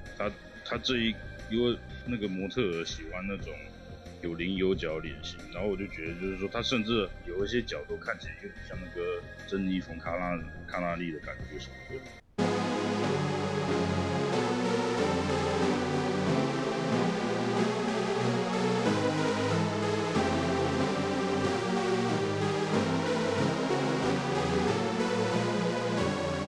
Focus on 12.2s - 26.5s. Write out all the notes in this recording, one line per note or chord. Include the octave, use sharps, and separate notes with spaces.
G#2 F3 G#3 B3 G#4
G2 D3 F#3
F#2 C#3 F3 G#3
A#2 F#3 B3 A4
A#4
F2 D3 G3 C4 A4
G#4
F#2 D3 F#3 B3 G4
G4
C#3 E3 A3 C4
A#2 F3 G#3 B3
B2 F#3 A3 G#4
G4
B2 F#3 A#3 G#4
A4
G#2 D#3 G#3 C4 B4
A#4
G#2 E3 G#3 A4
G#4
F2 C#3 E3 A3 C4 G4
F#2 D3 G3 C4
A#2 F#3 A#3 G4
F#4
G#2 D#3 G3 G4
G#4
G2 E3 A3 C4 A#4
B4
C#3 E3 G#3 C4 A#4
F#4
E2 C#3 F#3 B3 G4
G#4
A2 F#3 A#3 A4
B4
A#2 F3 G#3 B4
F2 D3 G3 C#5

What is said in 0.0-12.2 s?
她她这一因为那个模特儿喜欢那种有棱有角脸型，然后我就觉得就是说，她甚至有一些角度看起来有点像那个珍妮冯卡拉卡拉丽的感觉什么的，